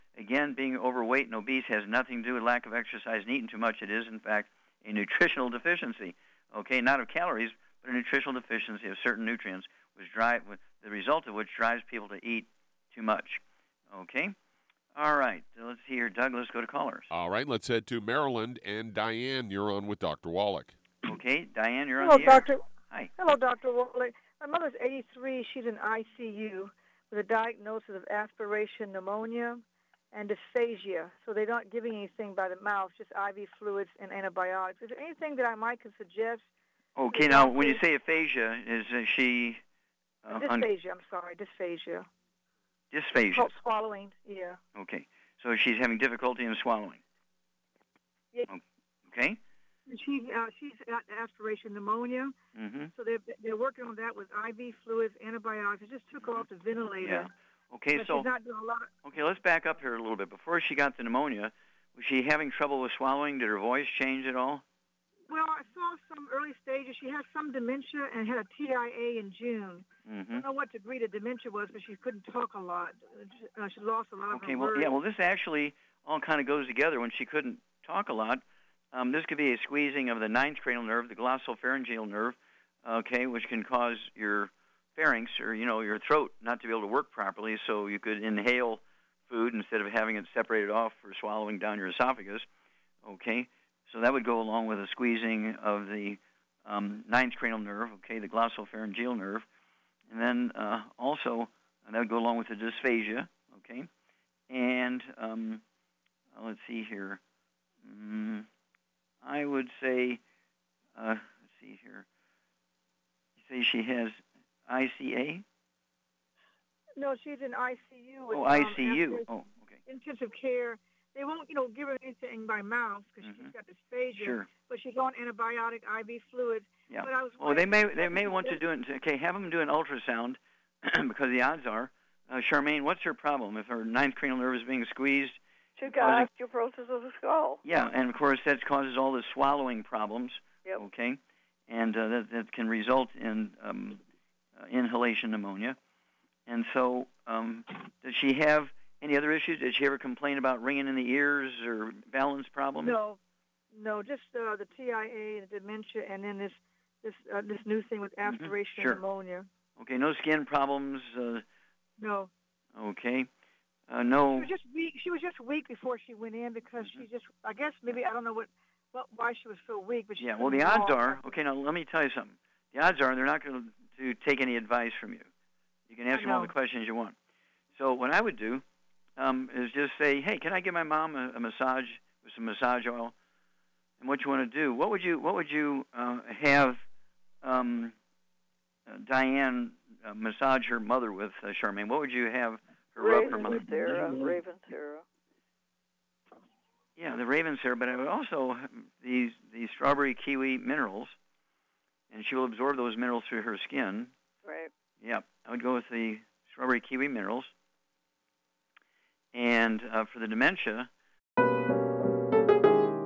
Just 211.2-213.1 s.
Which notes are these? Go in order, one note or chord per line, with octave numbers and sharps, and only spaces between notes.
B2 G3 A#3 C#4 B4
B2 G3 A#3 C#4
B2 G3 A#3 C#4
B2 G3 A#3 C#4 A4
G#4
D#3 G#3 C#4 E4 G4 G#4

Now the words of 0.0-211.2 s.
again, being overweight and obese has nothing to do with lack of exercise and eating too much. It is, in fact, a nutritional deficiency. Okay, not of calories, but a nutritional deficiency of certain nutrients, which drive the result of which drives people to eat too much. Okay. All right. Let's hear here, Doug. Let's go to callers. All right. Let's head to Maryland and Diane. You're on with Dr. Wallach. Okay, Diane, you're Hello, on the Doctor. air. Hi. Hello, Doctor Wallach. My mother's 83. She's in ICU with a diagnosis of aspiration pneumonia and dysphagia. So they're not giving anything by the mouth, just IV fluids and antibiotics. Is there anything that I might could suggest? Okay. Now, when you say aphasia, is she uh, dysphagia. I'm sorry, dysphagia. dysphagia? Oh, swallowing. Yeah. Okay. So she's having difficulty in swallowing. Yeah. Okay. She's uh, she's got aspiration pneumonia. Mm-hmm. So they're they're working on that with IV fluids, antibiotics. It just took her off the ventilator. Yeah. Okay. But So she's not doing a lot. Of, okay, let's back up here a little bit. Before she got the pneumonia, was she having trouble with swallowing? Did her voice change at all? well, I saw some early stages. She had some dementia and had a TIA in June. I Mm-hmm. don't know what degree the dementia was, but she couldn't talk a lot. Uh, she lost a lot of Okay. her Well, words. yeah. Well, this actually all kind of goes together. When she couldn't talk a lot, um, this could be a squeezing of the ninth cranial nerve, the glossopharyngeal nerve. Okay, which can cause your pharynx or you know your throat not to be able to work properly, so you could inhale food instead of having it separated off for swallowing down your esophagus. Okay, so that would go along with a squeezing of the um, ninth cranial nerve. Okay, the glossopharyngeal nerve, and then uh, also uh, that would go along with the dysphagia. Okay, and um, uh, let's see here. Mm, I would say, uh, let's see here. You say she has ICA? No, she's in ICU. With, Oh, um, ICU. after Oh, okay. Intensive care. They won't, you know, give her anything by mouth because she's got dysphagia. Mm-hmm. Sure. But she's on antibiotic, IV fluids. Yeah. But I was Oh, they may they may want to do it. Okay, have them do an ultrasound because the odds are. Uh, Charmaine, what's her problem? If her ninth cranial nerve is being squeezed, She got osteoporosis of the skull. yeah, and of course that causes all the swallowing problems. Yep. Okay, and uh, that that can result in um, uh, inhalation pneumonia. And so, um, does she have any other issues? Did she ever complain about ringing in the ears or balance problems? No, no, just uh, the TIA and dementia, and then this this uh, this new thing with aspiration Mm-hmm. Sure. pneumonia. Okay, no skin problems. Uh, No, okay, uh, she no. was just weak. She was just weak before she went in because Mm-hmm. she just. I guess maybe I don't know what, what why she was so weak, but she Yeah, well, the odds are, okay, now let me tell you something. The odds are they're not going to take any advice from you. You can ask them all the questions you want. So, what I would do um, is just say, hey, can I give my mom a, a massage with some massage oil? And what you want to do, what would you, what would you uh, have um, uh, Diane uh, massage her mother with, uh, Charmaine? What would you have her rub her mother? Ravensara, Raven Sarah. Yeah, the raven's hair, but I would also these these strawberry kiwi minerals, and she will absorb those minerals through her skin. Right. Yep, I would go with the strawberry kiwi minerals. And uh, for the dementia,